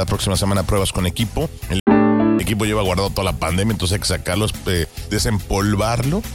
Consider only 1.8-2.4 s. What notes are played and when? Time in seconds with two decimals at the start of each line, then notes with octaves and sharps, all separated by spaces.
1.87 A2 A3 D4 G4
2.20 E4